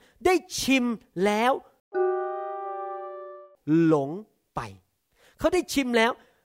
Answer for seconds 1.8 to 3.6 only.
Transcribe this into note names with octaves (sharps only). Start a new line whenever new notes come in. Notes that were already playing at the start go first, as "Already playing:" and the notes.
F#4 G4 D#5
D5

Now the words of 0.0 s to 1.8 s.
ได้ชิมแล้ว